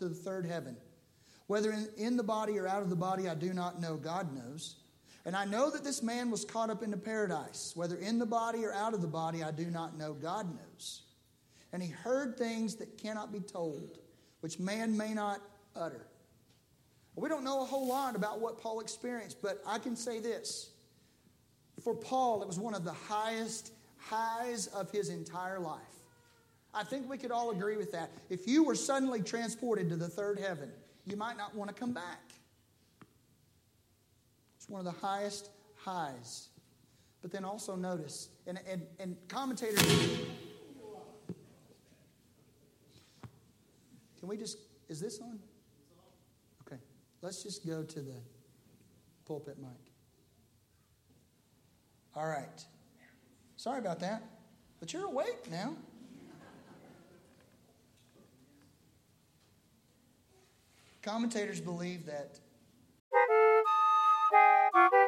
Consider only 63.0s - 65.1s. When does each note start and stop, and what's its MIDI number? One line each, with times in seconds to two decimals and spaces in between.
63.12 63.23 68
63.12 63.23 71
63.12 63.23 72
63.12 63.23 82
63.28 63.58 69
63.28 63.58 77
63.64 64.30 81
63.64 64.30 87
64.31 64.67 68
64.31 64.67 75
64.31 64.67 79
64.72 64.86 65
64.72 64.86 78
64.72 64.86 85
64.72 64.86 86
64.90 65.03 67
64.90 65.03 71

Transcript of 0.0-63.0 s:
to the third heaven. Whether in, in the body or out of the body, I do not know. God knows. And I know that this man was caught up into paradise. Whether in the body or out of the body, I do not know. God knows. And he heard things that cannot be told, which man may not utter. We don't know a whole lot about what Paul experienced, but I can say this. For Paul, it was one of the highest highs of his entire life. I think we could all agree with that. If you were suddenly transported to the third heaven, you might not want to come back. It's one of the highest highs. But then also notice, and, and, and commentators. Can we just, is this on? Let's just go to the pulpit mic. All right. Sorry about that, but you're awake now. Commentators believe that